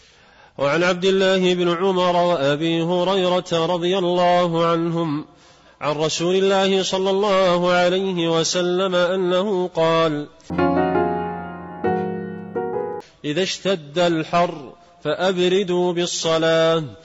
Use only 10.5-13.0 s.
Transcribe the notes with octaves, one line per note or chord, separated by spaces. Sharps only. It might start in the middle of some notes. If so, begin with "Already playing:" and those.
Already playing: F2 D#3
C#4 F4
D#4 F#4
F4 G#4
G#2 F3 F#4 A#4
F#4 A#4
G#4 B4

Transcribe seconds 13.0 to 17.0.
إذا اشتد الحر فأبردوا بالصلاة